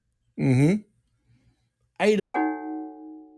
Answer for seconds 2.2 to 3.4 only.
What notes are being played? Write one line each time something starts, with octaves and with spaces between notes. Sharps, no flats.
D#4 F#4 A4 C#5 F#5 G#5